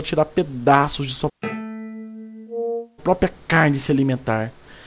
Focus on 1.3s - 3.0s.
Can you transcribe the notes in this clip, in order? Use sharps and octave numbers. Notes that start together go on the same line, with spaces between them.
A3
A#3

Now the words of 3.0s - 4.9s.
própria carne e se alimentar.